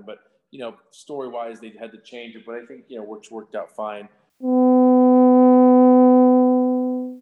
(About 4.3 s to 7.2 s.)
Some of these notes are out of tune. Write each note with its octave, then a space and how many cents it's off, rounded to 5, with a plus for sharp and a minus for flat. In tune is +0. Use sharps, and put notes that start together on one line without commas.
B3 +35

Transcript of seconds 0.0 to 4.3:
But you know, story wise, they had to change it. But I think you know, which worked out fine.